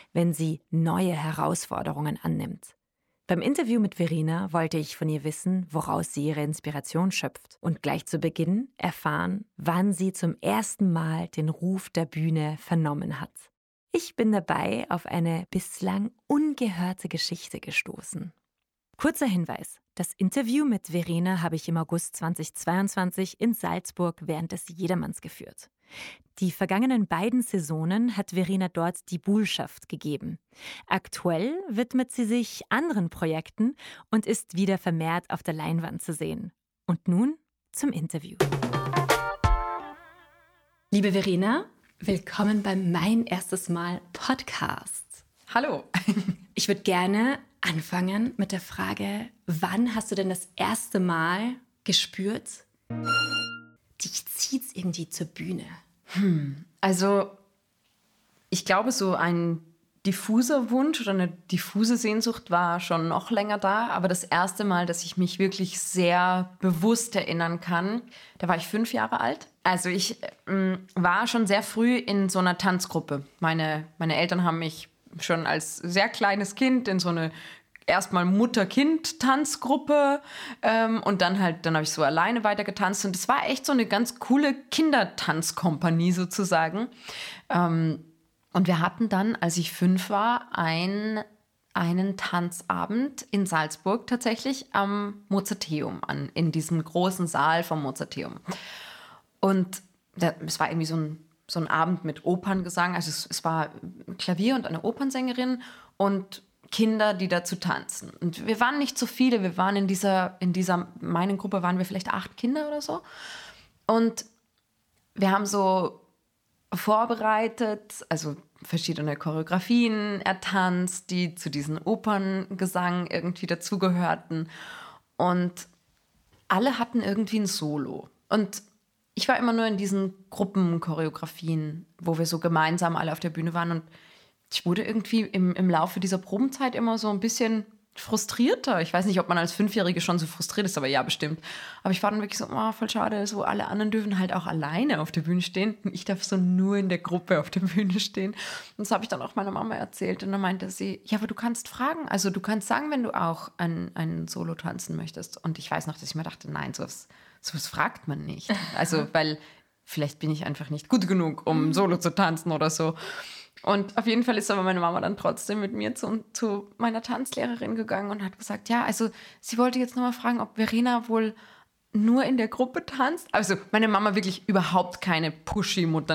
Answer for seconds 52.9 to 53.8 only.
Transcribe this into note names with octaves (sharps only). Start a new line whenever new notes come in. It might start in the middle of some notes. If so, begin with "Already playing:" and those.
Already playing: A#2 A#3 D#4
F6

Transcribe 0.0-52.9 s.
wenn sie neue Herausforderungen annimmt. Beim Interview mit Verena wollte ich von ihr wissen, woraus sie ihre Inspiration schöpft und gleich zu Beginn erfahren, wann sie zum ersten Mal den Ruf der Bühne vernommen hat. Ich bin dabei auf eine bislang ungehörte Geschichte gestoßen. Kurzer Hinweis. Das Interview mit Verena habe ich im August 2022 in Salzburg während des Jedermanns geführt. Die vergangenen beiden Saisonen hat Verena dort die Bullschaft gegeben. Aktuell widmet sie sich anderen Projekten und ist wieder vermehrt auf der Leinwand zu sehen. Und nun zum Interview. Liebe Verena, willkommen beim Mein erstes Mal Podcast. Hallo. Ich würde gerne anfangen mit der Frage, wann hast du denn das erste Mal gespürt,